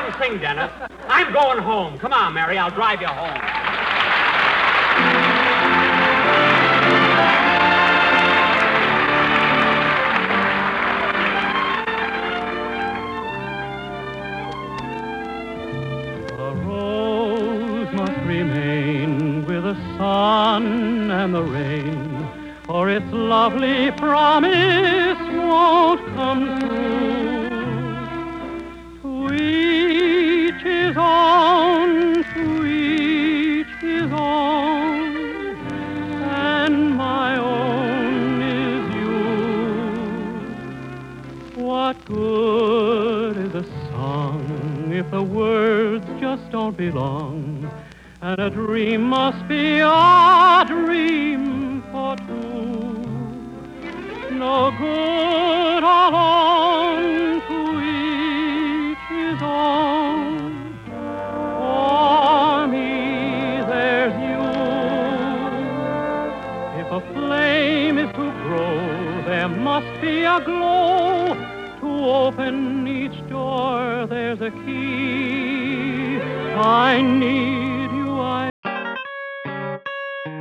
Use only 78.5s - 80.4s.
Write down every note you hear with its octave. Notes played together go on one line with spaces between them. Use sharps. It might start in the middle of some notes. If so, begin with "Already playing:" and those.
G3 A#3 C#4 G4
C5
A#4
C5
C#5
C#3 G3 C#4
C#5
D#3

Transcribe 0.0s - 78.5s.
and sing, Dennis. I'm going home. Come on, Mary. I'll drive you home. Sun and the rain, or its lovely promise won't come true. each his own, to each his own, and my own is you. What good is a song if the words just don't belong? And a dream must be a dream for two. No good alone to